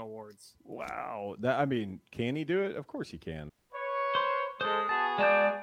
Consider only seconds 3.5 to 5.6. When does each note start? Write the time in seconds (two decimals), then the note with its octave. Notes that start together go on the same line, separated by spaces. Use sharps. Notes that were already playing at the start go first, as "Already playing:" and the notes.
3.73 B4 C#5
4.15 C5 C6
4.61 G#3 A4 C5 D#6
4.89 B3 F#4 G#4 A5
5.18 G#3 D5 A5 G6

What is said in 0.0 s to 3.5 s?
awards. Wow. That I mean, can he do it? Of course he can.